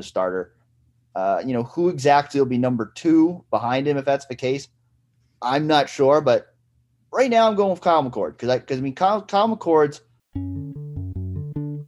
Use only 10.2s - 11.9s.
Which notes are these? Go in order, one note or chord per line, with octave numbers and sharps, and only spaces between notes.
F#2 C#4
D3
D3
F#2
F#2
D3
D3 D4